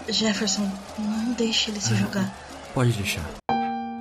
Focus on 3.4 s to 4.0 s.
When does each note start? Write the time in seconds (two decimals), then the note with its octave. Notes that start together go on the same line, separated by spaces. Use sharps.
3.49 A#3 G5